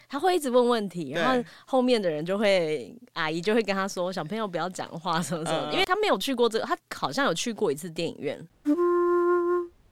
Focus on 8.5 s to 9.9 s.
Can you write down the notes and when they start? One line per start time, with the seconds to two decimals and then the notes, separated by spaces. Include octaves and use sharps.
8.66 D4
8.76 F4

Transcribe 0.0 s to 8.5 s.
他会一直问问题，然后后面的人就会阿姨就会跟他说：“小朋友不要讲话什么什么。”因为他没有去过这个，他好像有去过一次电影院。